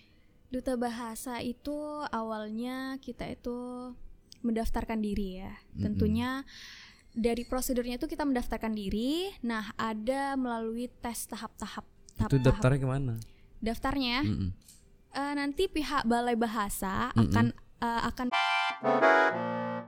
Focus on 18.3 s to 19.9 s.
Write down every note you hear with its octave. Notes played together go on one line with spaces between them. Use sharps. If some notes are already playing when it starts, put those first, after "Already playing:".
F5 G5 A5 B5 C6 D6
C#3 A3 B3 C4
C#4 E4 F#4 G#4 A#4 B4
A#2 F3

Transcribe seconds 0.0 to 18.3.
Duta bahasa itu awalnya kita itu mendaftarkan diri ya. Tentunya dari prosedurnya itu kita mendaftarkan diri. Nah, ada melalui tes tahap-tahap. Itu tahap-tahap. daftarnya ke mana? Daftarnya Mm-mm. eh, nanti pihak Balai Bahasa akan eh, akan